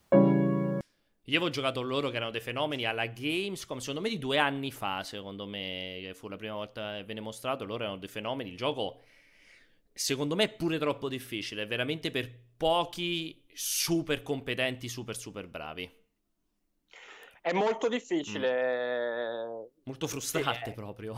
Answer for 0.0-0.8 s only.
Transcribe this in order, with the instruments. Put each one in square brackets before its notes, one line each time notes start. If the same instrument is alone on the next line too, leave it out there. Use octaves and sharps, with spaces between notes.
[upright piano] C#3 E3 G3 C#5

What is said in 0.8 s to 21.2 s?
Io avevo giocato loro che erano dei fenomeni alla Gamescom, secondo me di due anni fa, secondo me, che fu la prima volta che venne mostrato, loro erano dei fenomeni, il gioco secondo me è pure troppo difficile, veramente per pochi super competenti, super super bravi. È molto difficile. Mm. Molto frustrante sì, è, proprio.